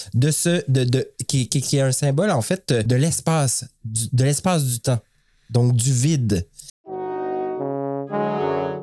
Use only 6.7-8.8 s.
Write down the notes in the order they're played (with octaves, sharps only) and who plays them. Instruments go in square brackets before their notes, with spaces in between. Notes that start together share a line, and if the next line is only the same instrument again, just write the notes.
[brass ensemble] G1 D#4 F#4
[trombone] C#3
[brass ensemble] D3 E3 F#3 [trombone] G#3 [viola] G#4
[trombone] F#2